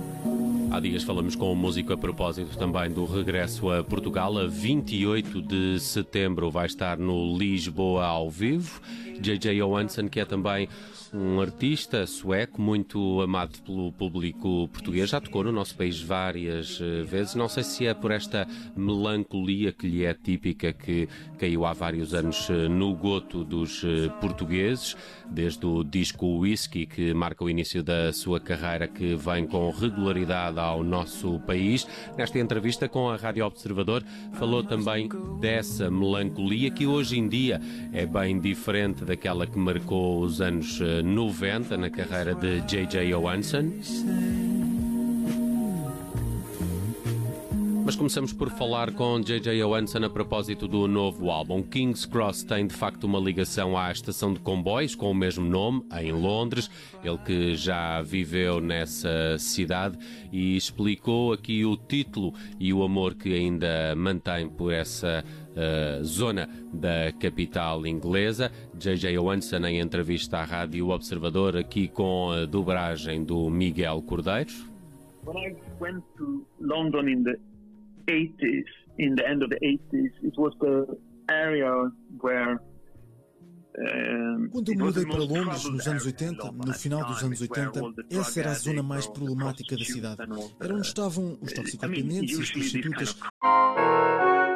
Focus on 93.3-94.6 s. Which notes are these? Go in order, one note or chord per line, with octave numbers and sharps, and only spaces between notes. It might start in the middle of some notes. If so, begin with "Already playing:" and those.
G#2 C4 F5 A#5 C6
B2 E3 A4 A#4 C#5
C#3 F#4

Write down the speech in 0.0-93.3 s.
Há dias falamos com o músico a propósito também do regresso a Portugal. A 28 de setembro vai estar no Lisboa ao vivo. J.J. Johansson, que é também um artista sueco muito amado pelo público português, já tocou no nosso país várias eh, vezes. Não sei se é por esta melancolia que lhe é típica que caiu há vários anos eh, no goto dos eh, portugueses, desde o disco Whisky, que marca o início da sua carreira, que vem com regularidade ao nosso país. Nesta entrevista com a Rádio Observador, falou também dessa melancolia que hoje em dia é bem diferente daquela que marcou os anos eh, 90 na carreira de J.J. Johansson. Mas começamos por falar com J.J. Johansson a propósito do novo álbum. King's Cross tem de facto uma ligação à estação de comboios com o mesmo nome, em Londres. Ele que já viveu nessa cidade e explicou aqui o título e o amor que ainda mantém por essa uh, zona da capital inglesa. J.J. Johansson em entrevista à Rádio Observador, aqui com a dobragem do Miguel Cordeiro. when I went to London in the 80s, in the end of the 80s, it was the area where Quando eu mudei para Londres nos anos area in 80, London no final dos anos where 80, all the drug essa era a zona mais the problemática da cidade. Era onde estavam os toxicodependentes e as prostitutas,